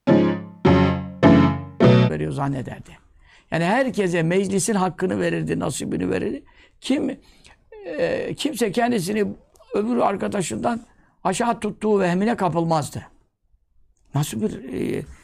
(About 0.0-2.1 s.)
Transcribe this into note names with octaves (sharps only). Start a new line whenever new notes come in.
G#2 F3 G#3 C#4
F2 C#3 F#3
F#2 C#3 E3 A3 D4
B2 F#3 A3